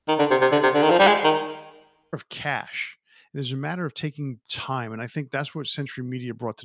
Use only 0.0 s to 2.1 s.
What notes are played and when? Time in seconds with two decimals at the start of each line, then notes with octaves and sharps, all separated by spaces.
0.08 D#3
0.19 D3
0.31 C3
0.41 C3
0.52 D3
0.63 C3
0.75 D3
0.83 D#3
0.90 F3
0.99 G3
1.07 G#3
1.24 D#3